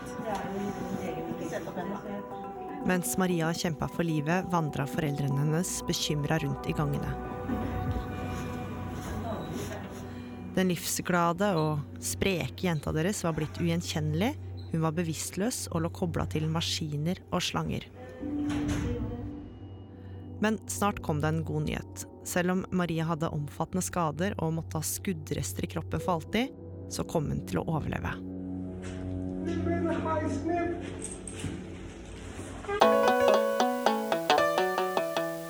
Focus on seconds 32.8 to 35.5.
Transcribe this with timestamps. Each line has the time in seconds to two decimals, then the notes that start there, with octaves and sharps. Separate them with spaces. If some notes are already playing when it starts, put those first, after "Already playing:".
32.81 A3 C#4 B4
32.92 C#5
33.03 B3 B4
33.20 C#5
33.28 G#3
33.34 A3
33.60 B3
33.86 A3 C#4
34.12 E3
34.30 D3
34.38 E3 D5
34.58 F#3
34.78 F#3
34.97 E3
35.17 E3